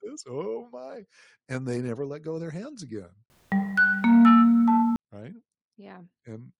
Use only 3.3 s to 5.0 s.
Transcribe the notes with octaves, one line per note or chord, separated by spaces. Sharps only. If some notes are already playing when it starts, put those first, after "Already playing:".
G3
F#6
A#3
E6
A5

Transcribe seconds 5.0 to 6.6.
right? yeah. and